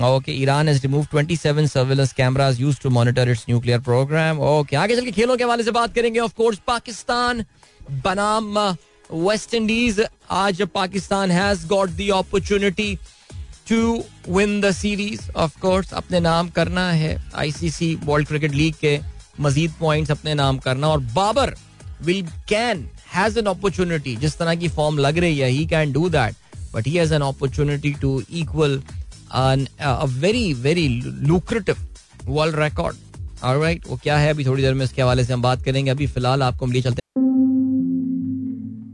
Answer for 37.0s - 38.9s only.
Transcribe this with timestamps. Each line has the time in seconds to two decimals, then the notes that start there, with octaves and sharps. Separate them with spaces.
37.16 A#3 C4
37.37 G#2
37.58 G#2
37.79 F3
38.00 A#3
38.22 G#2
38.43 A3
38.64 A2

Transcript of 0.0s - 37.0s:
Okay, Iran has removed 27 surveillance cameras used to monitor its nuclear program. Okay, आगे चल के खेलों के हवाले से बात करेंगे. Of course, Pakistan बनाम वेस्ट इंडीज आज Pakistan has got the opportunity to win the series of course अपने नाम करना है आईसीसी वर्ल्ड क्रिकेट लीग के मजीद पॉइंट्स अपने नाम करना और Babar will can has an opportunity जिस तरह की फॉर्म लग रही है he can do that but he has an opportunity to equal very very lucrative world record right वो क्या है? अभी थोड़ी देर में इसके हवाले से हम बात करेंगे। अभी फ़िलहाल आपको लिए चलते